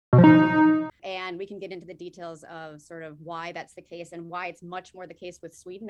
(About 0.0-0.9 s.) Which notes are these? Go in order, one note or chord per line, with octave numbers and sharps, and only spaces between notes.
B2
F3
D#4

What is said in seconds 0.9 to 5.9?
And we can get into the details of sort of why that's the case and why it's much more the case with Sweden.